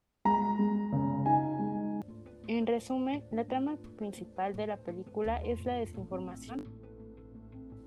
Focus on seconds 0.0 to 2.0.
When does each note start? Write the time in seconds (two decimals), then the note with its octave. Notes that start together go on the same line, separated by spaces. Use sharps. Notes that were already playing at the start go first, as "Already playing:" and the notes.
0.25 G#3 A#5
0.59 G#3
0.93 C#3
1.26 D#4 G#5
1.59 G#3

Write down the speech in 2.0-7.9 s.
En resumen, la trama principal de la película es la desinformación.